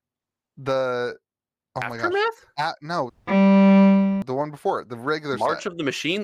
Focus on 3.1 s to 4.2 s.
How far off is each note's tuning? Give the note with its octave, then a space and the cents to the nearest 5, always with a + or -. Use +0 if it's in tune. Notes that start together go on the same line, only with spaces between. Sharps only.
G3 -5